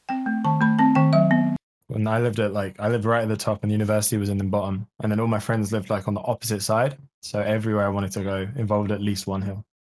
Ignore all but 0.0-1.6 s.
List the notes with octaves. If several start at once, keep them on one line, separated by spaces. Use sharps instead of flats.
C4 G5
A3
D#3 A5
A3 B5
C4 A5
D#3 G5
F#3 E5
B3